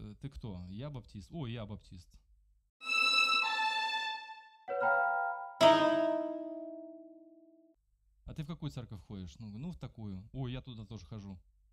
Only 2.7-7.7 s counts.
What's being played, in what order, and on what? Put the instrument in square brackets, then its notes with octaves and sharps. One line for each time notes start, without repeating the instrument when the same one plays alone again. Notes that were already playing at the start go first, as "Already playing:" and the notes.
[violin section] E6
A5
[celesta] B4 C#5 F#5
F5 G5 A#5 B5 F6
[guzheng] D#4 E4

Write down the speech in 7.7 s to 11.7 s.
А ты в какую церковь ходишь? Ну, ну в такую. Ой, я туда тоже хожу.